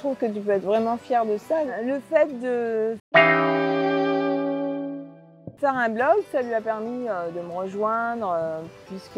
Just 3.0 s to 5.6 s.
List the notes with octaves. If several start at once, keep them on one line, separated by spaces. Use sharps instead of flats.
E3 C#4 D#4 G4 E5 F5